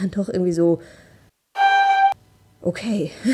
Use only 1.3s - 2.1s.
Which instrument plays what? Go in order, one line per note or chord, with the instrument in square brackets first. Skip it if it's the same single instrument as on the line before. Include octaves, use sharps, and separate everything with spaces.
[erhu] G5